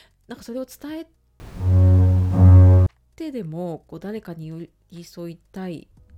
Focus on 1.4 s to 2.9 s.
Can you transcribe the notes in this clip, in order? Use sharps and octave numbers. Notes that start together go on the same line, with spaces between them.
F#2
F#2